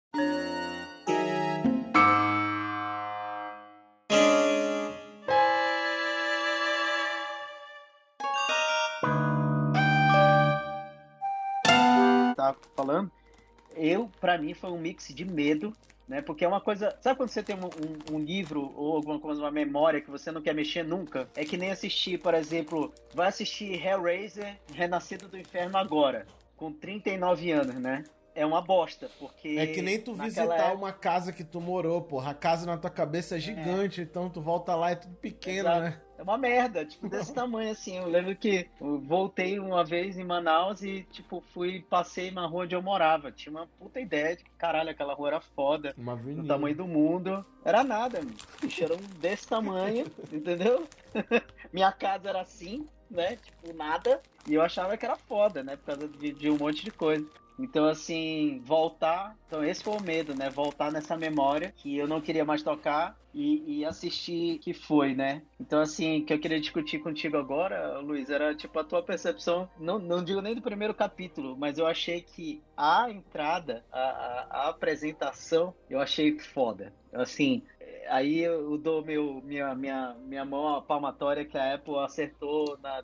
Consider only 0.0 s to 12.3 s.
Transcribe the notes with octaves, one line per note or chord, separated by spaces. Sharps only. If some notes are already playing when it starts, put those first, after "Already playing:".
F2 D4 C#5 A#5 F#6
D#3 F#3 G#4 E5 G#5 A#5
A#3 C4
G#2 D6 E6 C#7
G#3 C#4 D4
E4 C5 D5 G#5
C#5 G#5
D6 G6 F7
D#5 A#5 D6 F6 F#6
F6 D7
D2 D#4 B4
G5
D5 D6
G5
B3 F5 F#5 A5
G4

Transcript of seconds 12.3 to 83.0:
tava falando, eu, para mim, foi um mix de medo, né, porque é uma coisa, sabe quando você tem um, um, um, livro ou alguma coisa, uma memória que você não quer mexer nunca? É que nem assistir, por exemplo, vai assistir Hellraiser, Renascido do Inferno agora, com 39 anos, né? É uma bosta, porque. É que nem tu visitar época... uma casa que tu morou, porra. A casa na tua cabeça é gigante, é. então tu volta lá e é tudo pequeno, Exato. né? É uma merda, tipo, desse tamanho assim. Eu lembro que eu voltei uma vez em Manaus e, tipo, fui, passei na rua onde eu morava. Tinha uma puta ideia de que, caralho, aquela rua era foda. Uma do tamanho do mundo. Era nada, bicho. Era um desse tamanho, entendeu? Minha casa era assim, né? Tipo, nada. E eu achava que era foda, né? Por causa de, de um monte de coisa. Então, assim, voltar. Então, esse foi o medo, né? Voltar nessa memória que eu não queria mais tocar e, e assistir que foi, né? Então, assim, o que eu queria discutir contigo agora, Luiz, era tipo a tua percepção. Não, não digo nem do primeiro capítulo, mas eu achei que a entrada, a, a, a apresentação, eu achei foda. Assim, aí eu dou meu, minha, minha, minha mão a palmatória que a Apple acertou na